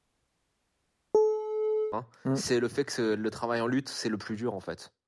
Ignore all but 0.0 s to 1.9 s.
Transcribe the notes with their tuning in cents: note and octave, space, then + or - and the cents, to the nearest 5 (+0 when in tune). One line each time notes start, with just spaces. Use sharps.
A4 -35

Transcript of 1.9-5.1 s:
hein. Mm. C'est le fait que le travail en lutte, c'est le plus dur en fait.